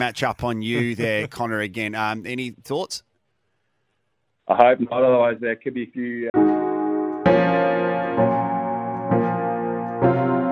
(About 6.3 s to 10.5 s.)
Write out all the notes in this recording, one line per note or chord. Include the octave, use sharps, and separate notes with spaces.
D#3 G#3 D#4 F#4
F3 A#3 C#4
A#2 F#3 C#4
A#2 F3 A#3
C3 F#3 C4 F4